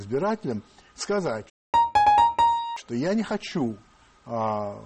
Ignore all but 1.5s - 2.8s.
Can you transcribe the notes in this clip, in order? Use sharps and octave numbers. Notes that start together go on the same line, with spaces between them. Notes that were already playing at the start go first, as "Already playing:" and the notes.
A#5
G#5
G#5
A#5
A#5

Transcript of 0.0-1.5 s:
избирателям, сказать,